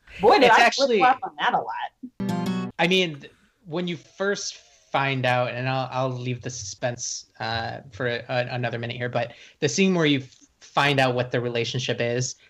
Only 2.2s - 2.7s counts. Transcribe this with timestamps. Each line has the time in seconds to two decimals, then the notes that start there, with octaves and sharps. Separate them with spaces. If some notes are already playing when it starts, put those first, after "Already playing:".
Already playing: B2 G3 B3
2.29 F3 F4
2.46 F#3 F#4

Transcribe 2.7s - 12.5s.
I mean, when you first find out, and I'll, I'll leave the suspense uh, for a, another minute here, but the scene where you f- find out what the relationship is,